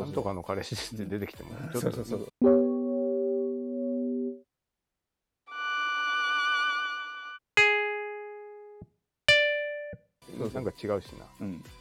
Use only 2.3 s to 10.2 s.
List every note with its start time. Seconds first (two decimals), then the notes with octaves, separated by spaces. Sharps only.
2.42 B3 G4 C#5
5.53 D6 F#6
7.57 G#4
9.28 D5